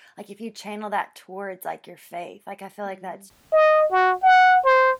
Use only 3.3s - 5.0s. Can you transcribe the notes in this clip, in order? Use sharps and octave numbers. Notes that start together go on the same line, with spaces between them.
D#5
F#4
F#5
C5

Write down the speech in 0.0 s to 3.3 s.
Like if you channel that towards like your faith, like I feel like mm-hmm, that's